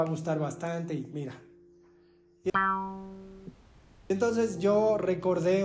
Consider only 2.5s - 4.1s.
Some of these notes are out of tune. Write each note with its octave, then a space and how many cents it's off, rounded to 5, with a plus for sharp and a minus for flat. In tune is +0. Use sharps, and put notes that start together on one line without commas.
G3 -35 G5 +0